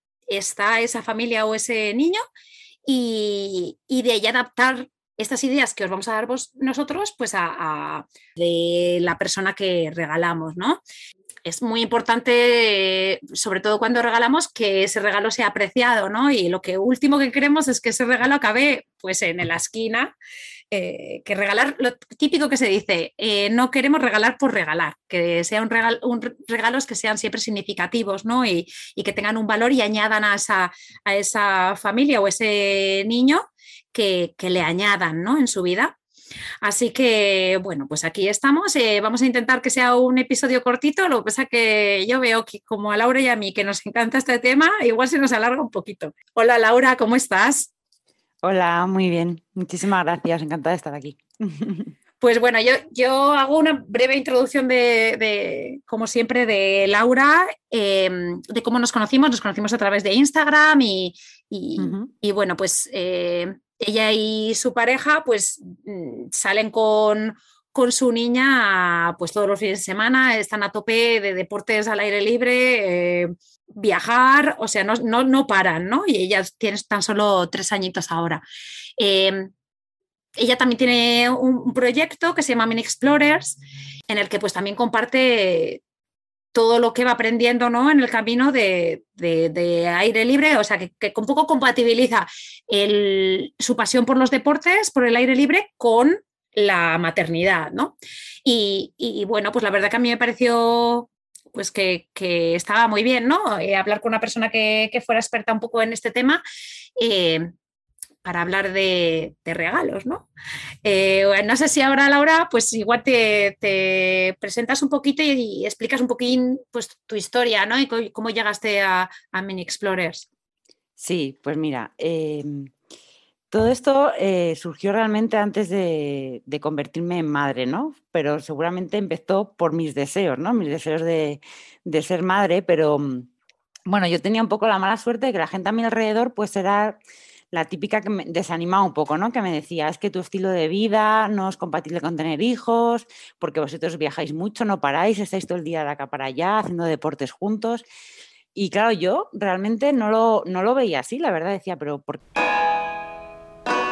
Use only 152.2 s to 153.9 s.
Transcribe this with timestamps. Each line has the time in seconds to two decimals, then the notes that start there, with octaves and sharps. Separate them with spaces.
152.36 E3 G#3 B3 E4 G#5
153.66 B3 F#4 B4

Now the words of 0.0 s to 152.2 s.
está esa familia o ese niño y, de ahí adaptar estas ideas que os vamos a dar nosotros pues a, de la persona que regalamos, ¿no? Es muy importante, sobre todo cuando regalamos, que ese regalo sea apreciado, ¿no? Y lo que último que queremos es que ese regalo acabe pues en la esquina eh, que regalar, lo típico que se dice, eh, no queremos regalar por regalar, que sean un regalos que sean siempre significativos ¿no? y, que tengan un valor y añadan a esa, a esa familia o ese niño que, le añadan ¿no? en su vida. Así que, bueno, pues aquí estamos. Eh, vamos a intentar que sea un episodio cortito. Lo que pasa que yo veo que como a Laura y a mí que nos encanta este tema, igual se nos alarga un poquito. Hola Laura, ¿cómo estás? Hola, muy bien. Muchísimas gracias. Encantada de estar aquí. Pues bueno, yo, yo hago una breve introducción de, como siempre, de Laura, em, de cómo nos conocimos. Nos conocimos a través de Instagram y, bueno, pues eh, ella y su pareja pues mm, salen con, con su niña pues todos los fines de semana, están a tope de deportes al aire libre. Eh, viajar, o sea, no, no, paran, ¿no? Y ella tiene tan solo tres añitos ahora. Em, ella también tiene un, proyecto que se llama Mini Explorers, en el que pues también comparte todo lo que va aprendiendo ¿no? en el camino de, aire libre, o sea, que, que un poco compatibiliza su pasión por los deportes, por el aire libre, con la maternidad, ¿no? Y, y, bueno, pues la verdad que a mí me pareció pues que, estaba muy bien, ¿no? Eh, hablar con una persona que, fuera experta un poco en este tema. Eh, para hablar de, regalos, ¿no? Eh, no sé si ahora, Laura, pues igual te, presentas un poquito y, explicas un poquín pues, tu historia, ¿no? Y cómo llegaste a, Mini Explorers. Sí, pues mira, em, todo esto eh, surgió realmente antes de, convertirme en madre, ¿no? Pero seguramente empezó por mis deseos, ¿no? Mis deseos de, ser madre, pero mm, bueno, yo tenía un poco la mala suerte de que la gente a mi alrededor pues era la típica que me desanimaba un poco, ¿no? Que me decía, es que tu estilo de vida no es compatible con tener hijos, porque vosotros viajáis mucho, no paráis, estáis todo el día de acá para allá haciendo deportes juntos. Y claro, yo realmente no lo, no lo veía así, la verdad decía, pero ¿por